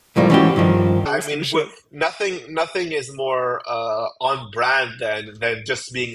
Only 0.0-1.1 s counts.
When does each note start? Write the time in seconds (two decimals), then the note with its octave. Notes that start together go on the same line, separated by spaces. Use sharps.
0.16 C#2 A2 F3 G3 A#3
0.30 E3 G#3 C#4 D4 F#4 G4
0.56 G2 D#3 F3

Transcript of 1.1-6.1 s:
of our I mean, nothing nothing is more uh, on brand than than just being